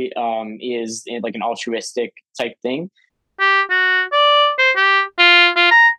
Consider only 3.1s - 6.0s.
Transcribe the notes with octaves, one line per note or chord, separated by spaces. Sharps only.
G4
F#4
D5
C5
G4
F4
F4
A#5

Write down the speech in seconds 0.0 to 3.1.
um, is like an altruistic type thing,